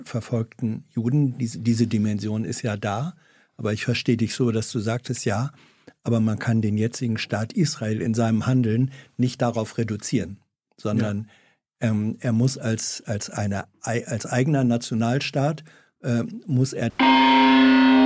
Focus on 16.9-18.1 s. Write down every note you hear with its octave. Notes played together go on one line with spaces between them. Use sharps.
C4 A#5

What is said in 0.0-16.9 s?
verfolgten Juden. Diese, diese Dimension ist ja da. Aber ich verstehe dich so, dass du sagtest, ja, aber man kann den jetzigen Staat Israel in seinem Handeln nicht darauf reduzieren, sondern ja. Ähm, er muss als, als, eine, als eigener Nationalstaat, äh, muss er